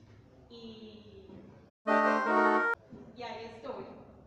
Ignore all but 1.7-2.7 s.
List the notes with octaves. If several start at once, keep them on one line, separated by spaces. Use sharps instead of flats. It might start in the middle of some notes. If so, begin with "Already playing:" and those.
A3 D4 G4 D#5
C5
A3 D#4 F#4 A#4
A#4
A4
A#4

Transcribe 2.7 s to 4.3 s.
y ahí estoy